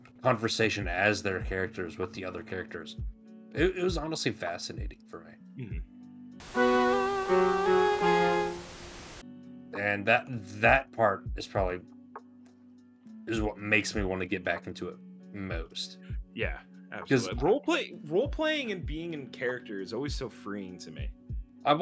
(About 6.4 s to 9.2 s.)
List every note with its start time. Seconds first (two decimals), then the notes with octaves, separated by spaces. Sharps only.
6.55 B3 F#4 B4
6.93 G4
7.28 F#3 F#4 G4
7.66 F#3 F#4 G#4
8.01 F3 F4 G#4